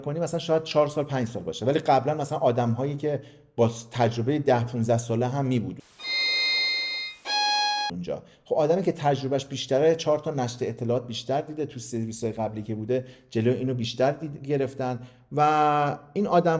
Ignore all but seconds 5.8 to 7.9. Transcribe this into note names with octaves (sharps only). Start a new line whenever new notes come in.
D#6 C7
G#5